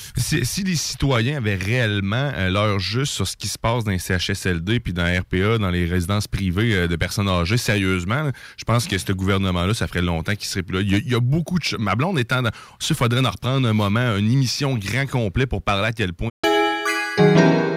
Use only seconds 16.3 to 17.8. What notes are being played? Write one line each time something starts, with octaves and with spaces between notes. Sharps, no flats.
E4 G#4 G#5 G#6 D7 F#7
D6 F#6 G#6 B6 C7 D#7
D#3 F#3 G#4
E3 B3 C#4 G4 A#4